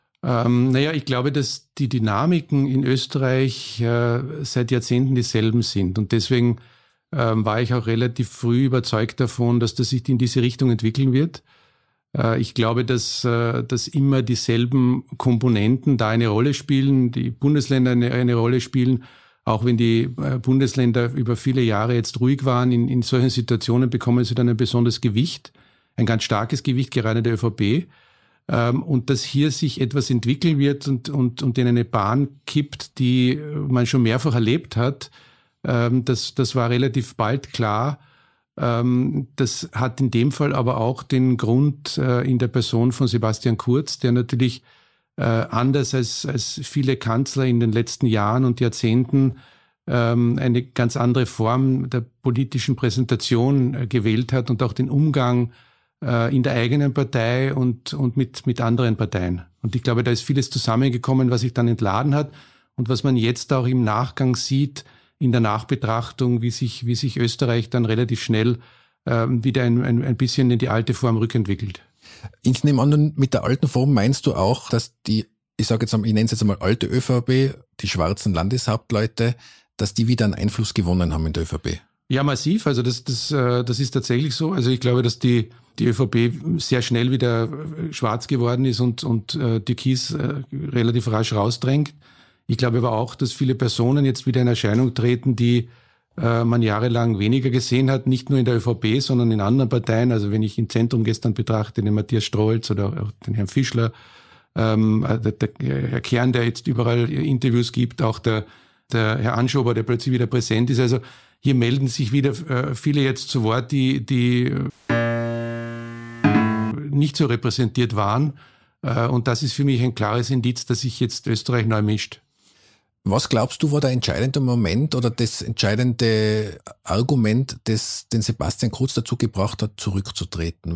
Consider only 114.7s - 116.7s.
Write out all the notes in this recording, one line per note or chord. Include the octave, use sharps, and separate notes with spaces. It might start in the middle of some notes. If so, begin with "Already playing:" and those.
A#2
G#2
A2